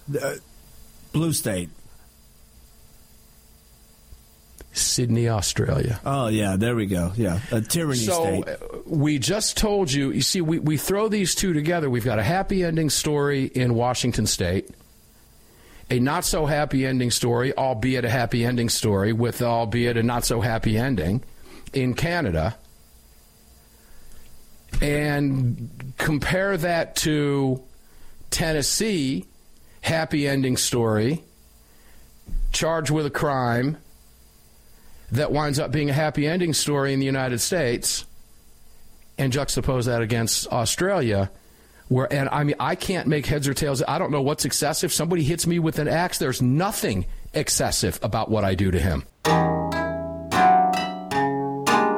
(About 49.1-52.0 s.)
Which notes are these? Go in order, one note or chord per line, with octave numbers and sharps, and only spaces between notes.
E2 D#3 G3 C#4 D#4
E4
F#3 C4 D4 E4 F4 G4
E5 B5
C#3
G3 G#3 A#3 D4 F4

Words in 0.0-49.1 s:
Uh, Blue State. Sydney, Australia. Oh yeah, there we go. Yeah, a tyranny so state. uh, we just told you. You see, we, we throw these two together. We've got a happy ending story in Washington State, a not so happy ending story, albeit a happy ending story, with albeit a not so happy ending in Canada, and compare that to Tennessee, happy ending story, charged with a crime that winds up being a happy ending story in the United States and juxtapose that against Australia where and I mean I can't make heads or tails I don't know what's excessive somebody hits me with an axe there's nothing excessive about what I do to him